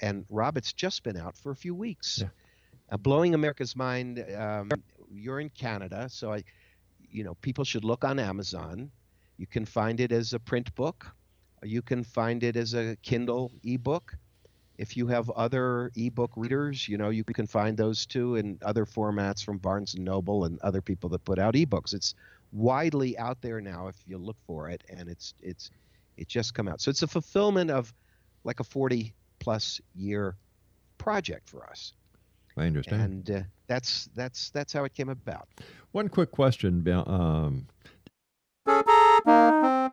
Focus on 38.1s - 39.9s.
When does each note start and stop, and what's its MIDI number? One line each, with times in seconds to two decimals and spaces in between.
38.67 38.80 61
38.67 38.80 68
38.67 38.80 69
38.87 39.18 68
38.87 39.18 69
38.87 39.18 82
39.26 39.49 58
39.26 39.65 63
39.62 39.86 60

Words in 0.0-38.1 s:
And Rob, it's just been out for a few weeks. Uh, blowing America's mind. Um, you're in Canada, so I, you know, people should look on Amazon. You can find it as a print book. You can find it as a Kindle ebook. If you have other ebook readers, you know, you can find those too in other formats from Barnes and Noble and other people that put out ebooks. It's widely out there now if you look for it, and it's it's it just come out. So it's a fulfillment of like a 40 plus year project for us. I understand. And uh, that's that's that's how it came about. One quick question: um,